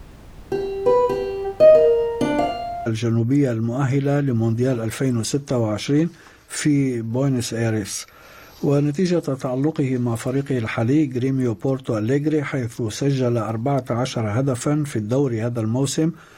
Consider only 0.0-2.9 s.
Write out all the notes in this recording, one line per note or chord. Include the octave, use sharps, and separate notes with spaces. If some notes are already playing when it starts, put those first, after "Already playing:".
G4
B4
G4
D#5
A#4
D4
F5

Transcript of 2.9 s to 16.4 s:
الجنوبية المؤهلة لمونديال 2026 في بوينس أيريس. ونتيجة تألقه مع فريقه الحالي جريميو بورتو أليغري حيث سجل 14 هدفا في الدوري هذا الموسم